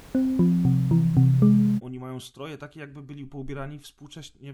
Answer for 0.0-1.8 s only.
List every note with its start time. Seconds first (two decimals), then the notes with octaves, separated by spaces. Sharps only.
0.15 C4
0.39 F3
0.65 C3
0.91 E3
1.17 C3
1.42 G#3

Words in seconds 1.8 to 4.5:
oni mają stroje takie jakby byli poubierani współcześnie